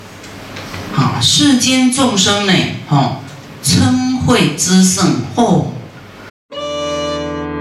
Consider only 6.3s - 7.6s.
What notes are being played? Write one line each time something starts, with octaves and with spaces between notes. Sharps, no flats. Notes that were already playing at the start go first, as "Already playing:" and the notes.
E2 D3 D5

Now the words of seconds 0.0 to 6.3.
好，世间众生呢，吼，嗔恚之盛，吼，哎，